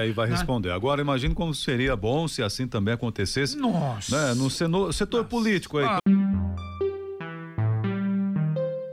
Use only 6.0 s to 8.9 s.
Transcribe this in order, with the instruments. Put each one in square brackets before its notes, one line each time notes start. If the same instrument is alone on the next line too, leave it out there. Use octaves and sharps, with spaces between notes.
[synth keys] G3
F2
D6
G4
E3
A2
G3
D#3
C5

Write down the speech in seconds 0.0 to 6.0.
E aí vai né? responder. Agora imagine como seria bom se assim também acontecesse. Nossa. Né, no seno- setor político aí, Ah.